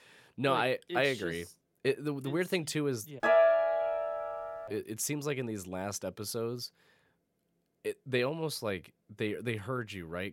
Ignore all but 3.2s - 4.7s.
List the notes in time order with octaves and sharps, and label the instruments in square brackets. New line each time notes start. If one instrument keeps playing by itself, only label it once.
[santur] A#4 D5 E5 G#5